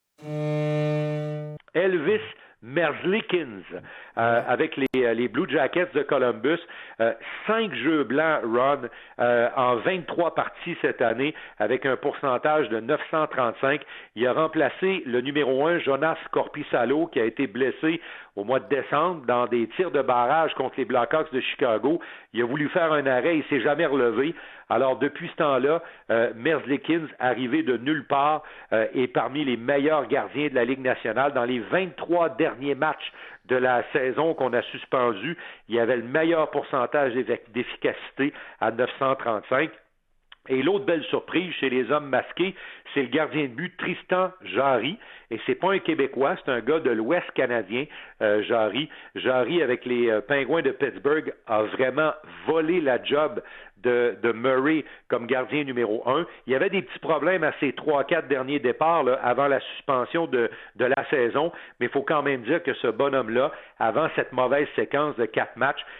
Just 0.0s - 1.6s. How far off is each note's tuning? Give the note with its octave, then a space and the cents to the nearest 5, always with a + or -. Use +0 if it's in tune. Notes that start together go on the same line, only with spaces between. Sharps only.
D3 +45